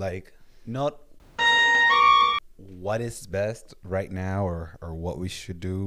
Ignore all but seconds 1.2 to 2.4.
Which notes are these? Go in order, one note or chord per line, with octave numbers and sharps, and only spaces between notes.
A#5
C#6 D6